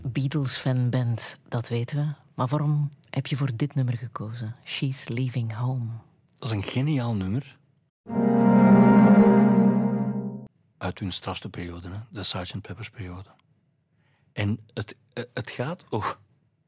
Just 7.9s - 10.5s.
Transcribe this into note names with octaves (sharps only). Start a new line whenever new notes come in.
C3 G3 G#3 A#3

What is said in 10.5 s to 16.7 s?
uit hun strafste periode, hè, de Sgt. Peppers periode. En het, eh, het gaat over,